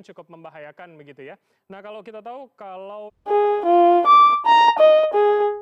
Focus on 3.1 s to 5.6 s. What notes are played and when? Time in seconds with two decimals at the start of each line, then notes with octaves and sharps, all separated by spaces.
3.28 G#4
3.65 F4
4.07 D6
4.46 A#5
4.79 D#5
5.13 G#4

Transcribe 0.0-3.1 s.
cukup membahayakan begitu ya. Nah kalau kita tahu kalau